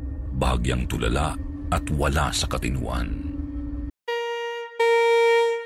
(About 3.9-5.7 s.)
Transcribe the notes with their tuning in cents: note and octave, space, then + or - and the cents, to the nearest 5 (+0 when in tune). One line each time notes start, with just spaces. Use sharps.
A#4 +15
A#4 -5